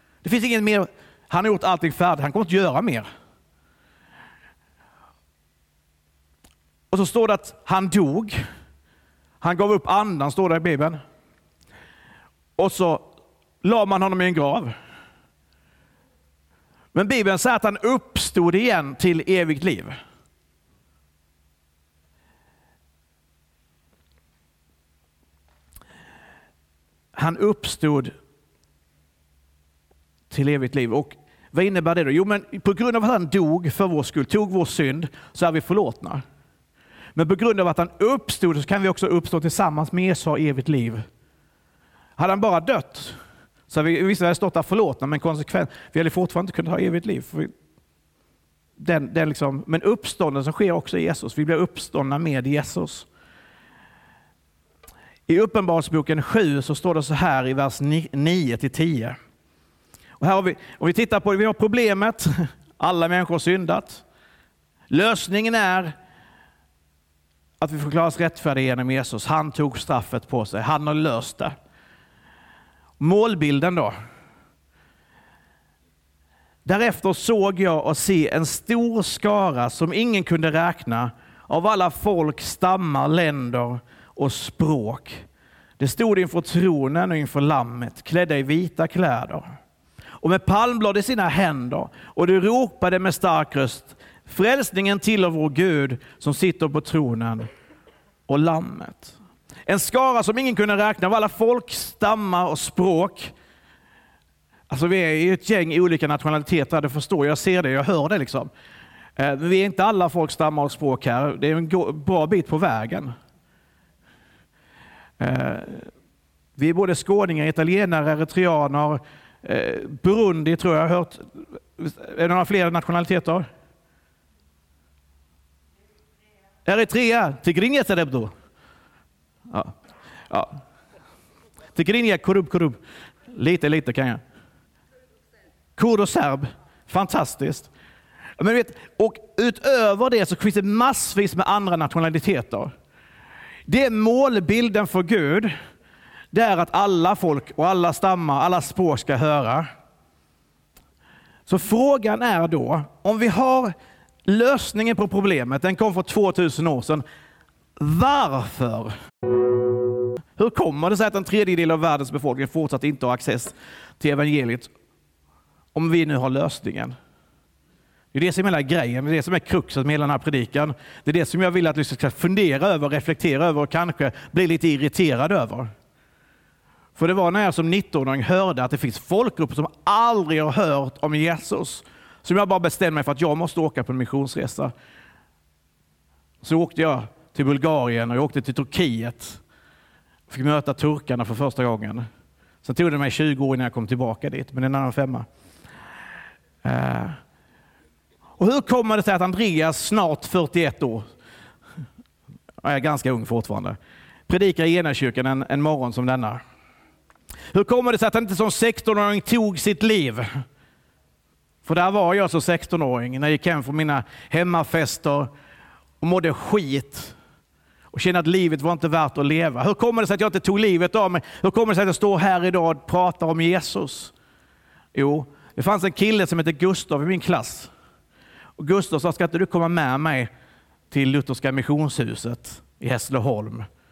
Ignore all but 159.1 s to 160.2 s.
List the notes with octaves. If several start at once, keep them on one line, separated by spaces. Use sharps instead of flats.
A2 F#4 B4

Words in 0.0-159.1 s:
Det finns inget mer. Han har gjort allting färdigt, han kommer inte göra mer. Och så står det att han dog. Han gav upp andan, står det i Bibeln. Och så la man honom i en grav. Men Bibeln säger att han uppstod igen till evigt liv. Han uppstod till evigt liv. Och vad innebär det då? Jo, men på grund av att han dog för vår skull, tog vår synd, så är vi förlåtna. Men på grund av att han uppstod så kan vi också uppstå tillsammans med Jesus och evigt liv. Hade han bara dött så hade vi visserligen stått där förlåtna, men konsekvent, vi hade fortfarande inte kunnat ha evigt liv. För den, den liksom, men uppståndelsen sker också i Jesus. Vi blir uppståndna med Jesus. I Uppenbarelseboken 7 så står det så här i vers 9 till 10. Och här har vi, om vi tittar på det, vi har problemet, alla människor har syndat. Lösningen är att vi förklaras rättfärdiga genom Jesus. Han tog straffet på sig, han har löst det. Målbilden då. Därefter såg jag och se en stor skara som ingen kunde räkna av alla folk, stammar, länder och språk. Det stod inför tronen och inför lammet, klädda i vita kläder och med palmblad i sina händer och de ropade med stark röst Frälsningen tillhör vår Gud som sitter på tronen och lammet. En skara som ingen kunde räkna av alla folk, stammar och språk. Alltså vi är ju ett gäng olika nationaliteter, det förstår jag, jag ser det, jag hör det liksom. Eh, men vi är inte alla folk stammar och språk här. Det är en bra bit på vägen. Eh, vi är både skåningar, italienare, eritreaner, eh, Burundi tror jag har hört. Är det några fler nationaliteter? Eritrea, Tigrinja Cerebdo. Ja. Ja. Tigrinja Kurub Kurub. Lite, lite kan jag. Kurd och serb. Fantastiskt. Men vet, och utöver det så finns det massvis med andra nationaliteter. Det är målbilden för Gud. Det är att alla folk och alla stammar, alla språk ska höra. Så frågan är då, om vi har lösningen på problemet, den kom för 2000 år sedan. Varför?